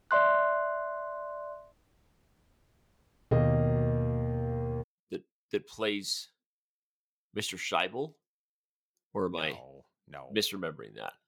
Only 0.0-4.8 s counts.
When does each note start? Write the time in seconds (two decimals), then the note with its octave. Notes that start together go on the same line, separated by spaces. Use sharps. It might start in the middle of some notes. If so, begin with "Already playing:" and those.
0.11 D5 E5 C6 F#6
3.31 D#2 B2 A#3 D#5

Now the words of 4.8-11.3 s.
that that plays Mr. Scheibel? Or am no, I no misremembering that?